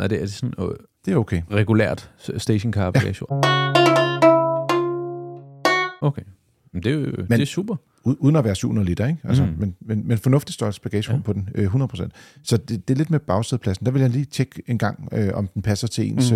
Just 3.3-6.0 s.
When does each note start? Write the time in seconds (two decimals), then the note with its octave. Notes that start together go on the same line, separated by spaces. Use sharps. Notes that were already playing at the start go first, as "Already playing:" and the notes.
Already playing: C#3
3.43 F#4
3.75 F4
3.86 E4
3.96 F4
4.22 E4
4.69 F4
5.65 D3 F#4
5.76 D#3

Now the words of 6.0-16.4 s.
Okay. Men det er jo men, det er super. Uden at være 700 liter, ikke? Altså, Mm. mm. men, men, men fornuftig størrelse bagagerum Ja. på den, øh, 100%. Så det, det er lidt med bagsædepladsen. Der vil jeg lige tjekke en gang, øh, om den passer til ens Mm.